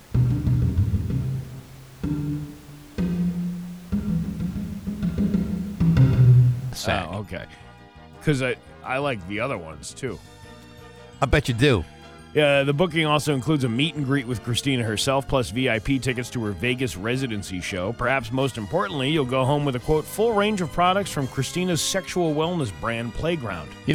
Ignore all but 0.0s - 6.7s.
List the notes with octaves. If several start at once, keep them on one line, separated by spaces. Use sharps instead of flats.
B2
D3
B2
F2
G#2
A2
C3
D3
F3
G#3
E3
F3
F3
G#3
G#3
F3
G#3
F3
E3
C3
B2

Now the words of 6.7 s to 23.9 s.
oh, sack. Oh, okay. Because I I like the other ones too. I bet you do. Yeah, the booking also includes a meet and greet with Christina herself, plus VIP tickets to her Vegas residency show. Perhaps most importantly, you'll go home with a quote full range of products from Christina's sexual wellness brand Playground. You